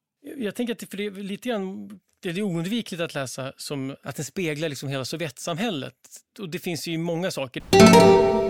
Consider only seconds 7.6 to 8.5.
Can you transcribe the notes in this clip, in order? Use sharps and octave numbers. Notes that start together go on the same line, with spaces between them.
G4
A3
A4
A#4
G4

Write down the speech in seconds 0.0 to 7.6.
Jag tänker att det, för det är lite grann det är oundvikligt att läsa som att den speglar liksom hela Sovjetsamhället. Och det finns ju många saker.